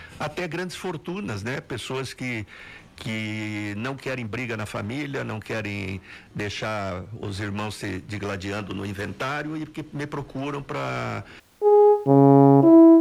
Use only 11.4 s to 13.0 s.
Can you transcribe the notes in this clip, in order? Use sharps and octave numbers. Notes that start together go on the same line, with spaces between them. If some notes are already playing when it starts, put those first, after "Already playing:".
G#4
C#3
E4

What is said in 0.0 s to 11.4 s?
até grandes fortunas, né? Pessoas que, que não querem briga na família, não querem deixar os irmãos se digladiando no inventário e que me procuram para,